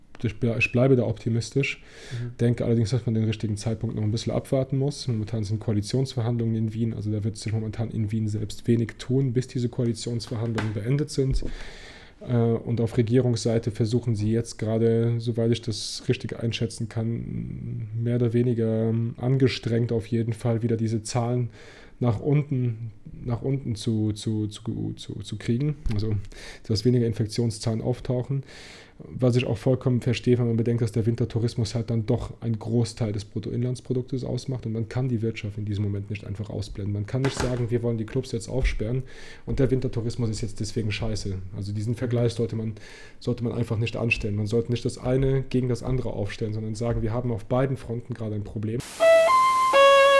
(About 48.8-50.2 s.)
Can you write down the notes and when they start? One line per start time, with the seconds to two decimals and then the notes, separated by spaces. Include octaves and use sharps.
49.00 E5
49.30 C6
49.73 C#5